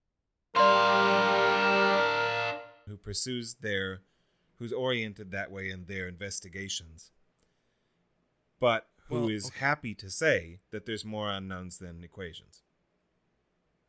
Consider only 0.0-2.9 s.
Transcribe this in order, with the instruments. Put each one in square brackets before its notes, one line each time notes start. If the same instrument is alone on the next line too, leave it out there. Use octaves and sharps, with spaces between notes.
[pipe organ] G3 [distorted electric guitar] D4 F5 [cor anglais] A#4 [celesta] D5 C6